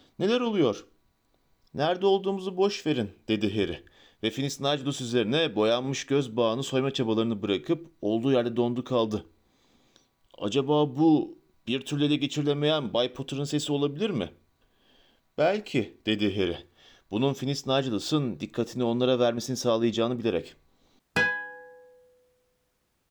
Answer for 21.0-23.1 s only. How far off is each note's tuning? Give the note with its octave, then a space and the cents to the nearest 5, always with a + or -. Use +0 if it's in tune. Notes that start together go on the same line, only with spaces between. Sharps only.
B4 +20 G#5 +0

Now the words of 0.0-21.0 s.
Neler oluyor? Nerede olduğumuzu boş verin dedi Harry. Ve Finis Nigelus üzerine boyanmış göz bağını soyma çabalarını bırakıp olduğu yerde dondu kaldı. Acaba bu bir türlü ele geçirilemeyen Bay Potter'ın sesi olabilir mi? Belki dedi Harry. Bunun Finis Nigelus'un dikkatini onlara vermesini sağlayacağını bilerek.